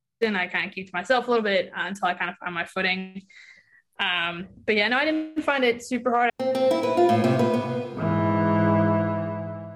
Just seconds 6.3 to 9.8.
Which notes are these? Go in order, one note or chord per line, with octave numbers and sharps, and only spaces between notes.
C4
C4
E4
B4
F4
A2
C3
B4
B3
G#2 E3